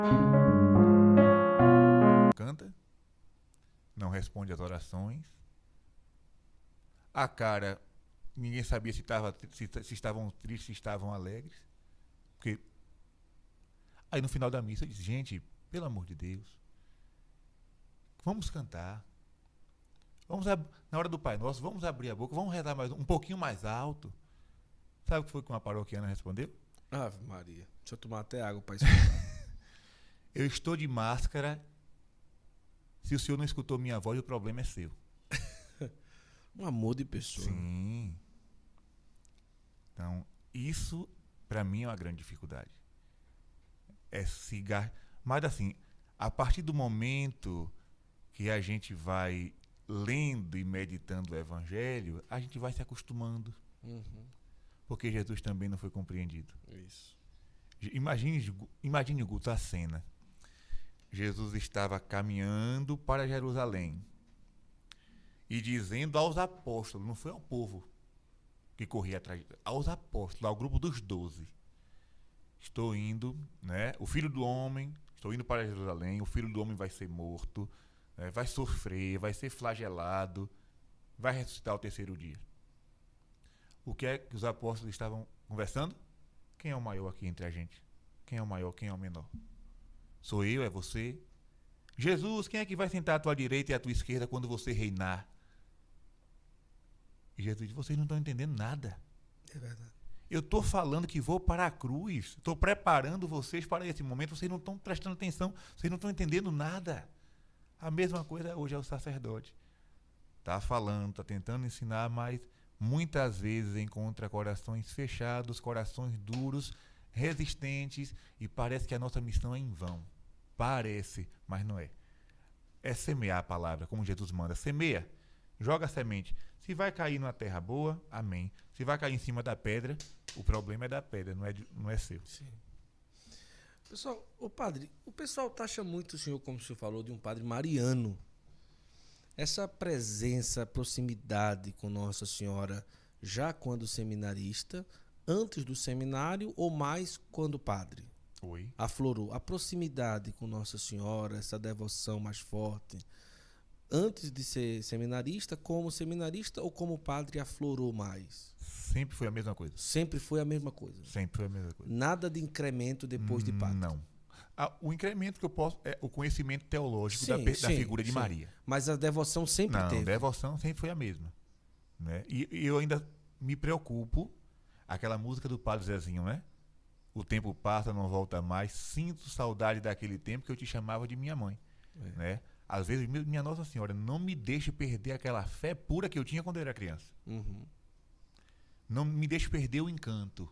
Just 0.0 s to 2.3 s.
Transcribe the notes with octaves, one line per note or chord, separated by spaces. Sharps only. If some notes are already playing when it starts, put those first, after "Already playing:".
Already playing: G#3
C3
C#3
C#4
G2
G#2 F3
C#4
B2 F4
G#3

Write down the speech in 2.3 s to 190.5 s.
canta, não responde às orações. A cara, ninguém sabia se, tava, se, se estavam tristes, se estavam alegres. Porque. Aí no final da missa eu disse, gente, pelo amor de Deus, vamos cantar. Vamos na hora do Pai Nosso, vamos abrir a boca, vamos rezar mais um pouquinho mais alto. Sabe o que foi que uma paroquiana respondeu? Ave Maria. Deixa eu tomar até água para escutar. Eu estou de máscara. Se o senhor não escutou minha voz, o problema é seu. Um amor de pessoa. Sim. Então, isso para mim é uma grande dificuldade. É cigar. Mas assim, a partir do momento que a gente vai lendo e meditando o evangelho, a gente vai se acostumando, Uhum. porque Jesus também não foi compreendido. Isso. Imagine, imagine Guto a cena. Jesus estava caminhando para Jerusalém e dizendo aos apóstolos, não foi ao povo que corria atrás, aos apóstolos, ao grupo dos doze. Estou indo, né? O filho do homem, estou indo para Jerusalém, o filho do homem vai ser morto, né, vai sofrer, vai ser flagelado, vai ressuscitar ao terceiro dia. O que é que os apóstolos estavam conversando? Quem é o maior aqui entre a gente? Quem é o maior? Quem é o menor? Sou eu? É você? Jesus, quem é que vai sentar à tua direita e à tua esquerda quando você reinar? E Jesus diz: vocês não estão entendendo nada. É verdade. Eu estou falando que vou para a cruz. Estou preparando vocês para esse momento. Vocês não estão prestando atenção. Vocês não estão entendendo nada. A mesma coisa hoje é o sacerdote. Está falando, está tentando ensinar, mas muitas vezes encontra corações fechados, corações duros, resistentes e parece que a nossa missão é em vão. Parece, mas não é. É semear a palavra, como Jesus manda. Semeia, joga a semente. Se vai cair numa terra boa, amém. Se vai cair em cima da pedra, o problema é da pedra, não é, não é seu. Sim. Pessoal, o padre, o pessoal taxa muito o senhor, como o senhor falou, de um padre mariano. Essa presença, proximidade com Nossa Senhora, já quando seminarista, antes do seminário ou mais quando padre? Oi. Aflorou. A proximidade com Nossa Senhora, essa devoção mais forte, antes de ser seminarista, como seminarista ou como padre, aflorou mais? Sempre foi a mesma coisa. Sempre foi a mesma coisa. Sempre foi a mesma coisa. Nada de incremento depois de padre. Não. Ah, o incremento que eu posso é o conhecimento teológico da, Sim, da sim, figura de sim. Maria. Mas a devoção sempre Não, teve. devoção sempre foi a mesma. Né? E, e eu ainda me preocupo, aquela música do Padre Zezinho, né? O tempo passa, não volta mais. Sinto saudade daquele tempo que eu te chamava de minha mãe. É. Né? Às vezes, minha Nossa Senhora, não me deixe perder aquela fé pura que eu tinha quando eu era criança. Uhum. Não me deixe perder o encanto.